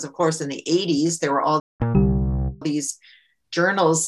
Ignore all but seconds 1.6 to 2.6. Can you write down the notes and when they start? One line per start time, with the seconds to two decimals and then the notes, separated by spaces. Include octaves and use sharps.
1.81 A#2
1.95 C2 D3 G3 G4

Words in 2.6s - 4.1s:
these journals